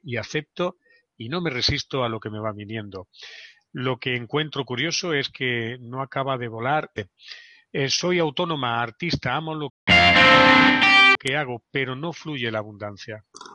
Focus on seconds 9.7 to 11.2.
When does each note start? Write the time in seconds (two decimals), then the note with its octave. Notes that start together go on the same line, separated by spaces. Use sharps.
9.90 F2 F5
10.16 C4 D4
10.83 G4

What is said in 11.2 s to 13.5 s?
que hago, pero no fluye la abundancia.